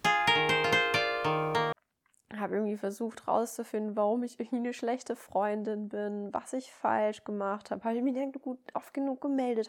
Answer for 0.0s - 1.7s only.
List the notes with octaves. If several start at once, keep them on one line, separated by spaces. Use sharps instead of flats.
F4 G#4
A#4
D#3
C5
F4
C5
F4 D5
D#3
A#3